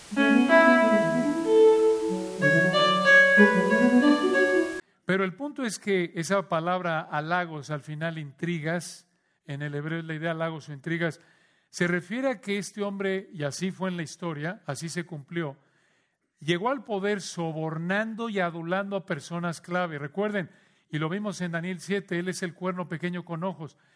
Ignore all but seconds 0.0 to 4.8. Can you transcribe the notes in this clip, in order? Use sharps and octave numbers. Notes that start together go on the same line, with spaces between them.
G#3
A3 C#4
B3
C#4 E4
B3
A3
G#3
E3
B3
D4
E4
A4
F#3
D3 C#5
E3
F#3
D5
C#5
G#3 B4
F#3
A3 C#5
B3
B3
D4 D5
F#4
F#4 C#5
F#4
E4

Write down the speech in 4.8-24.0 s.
Pero el punto es que esa palabra halagos, al final intrigas, en el hebreo es la idea halagos o intrigas, se refiere a que este hombre, y así fue en la historia, así se cumplió, llegó al poder sobornando y adulando a personas clave. Recuerden, y lo vimos en Daniel 7, él es el cuerno pequeño con ojos.